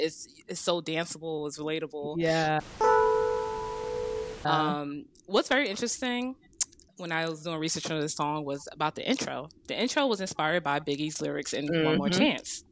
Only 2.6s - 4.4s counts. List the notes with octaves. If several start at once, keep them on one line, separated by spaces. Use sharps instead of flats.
A4 B4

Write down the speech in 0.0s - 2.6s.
It's it's so danceable. It's relatable. yeah.